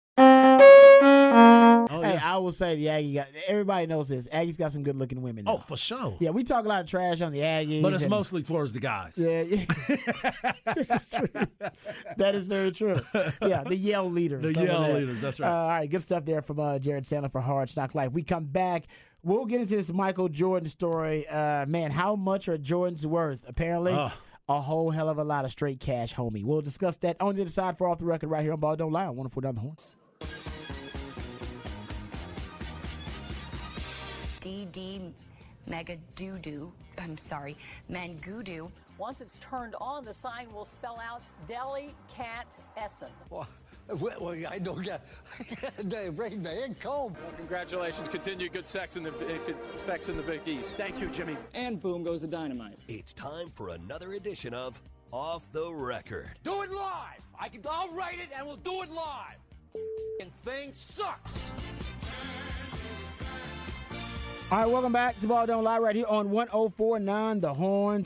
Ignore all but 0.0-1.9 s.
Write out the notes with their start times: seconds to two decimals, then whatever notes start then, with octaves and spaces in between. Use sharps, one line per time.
0.18 C4
0.59 C#5
1.01 C#4
1.34 A#3